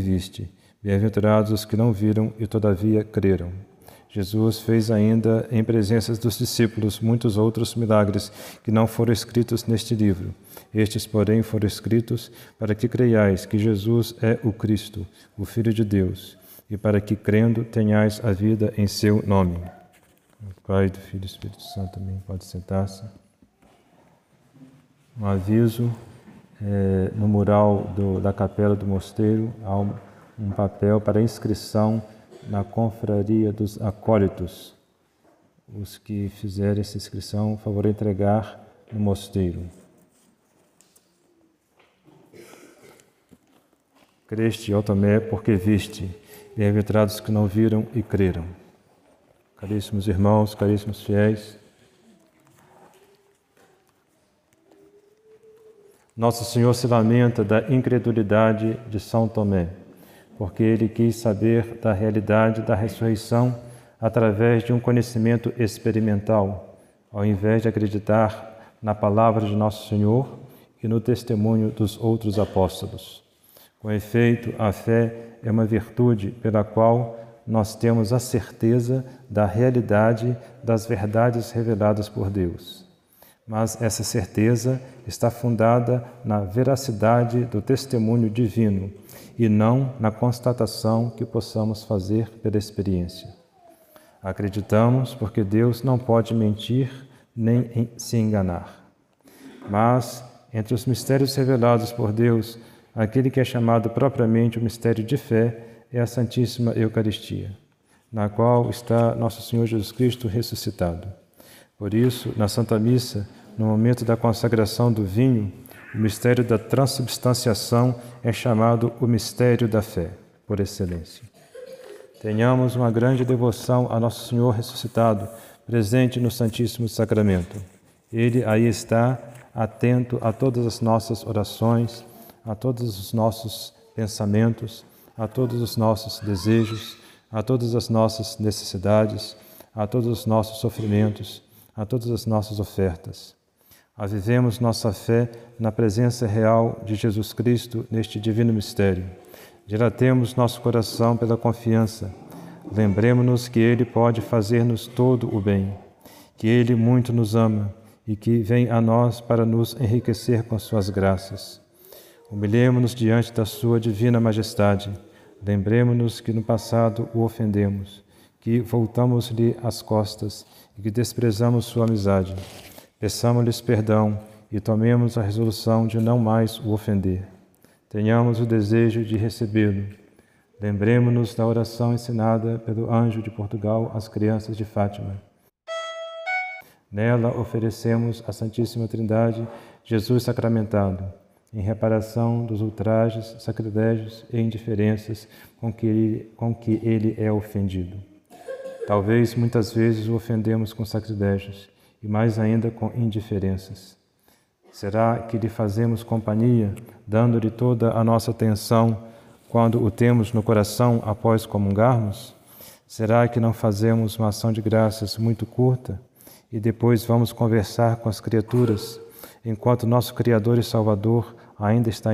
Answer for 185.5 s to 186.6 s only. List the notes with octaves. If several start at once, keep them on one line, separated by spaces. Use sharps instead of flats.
E5
F#5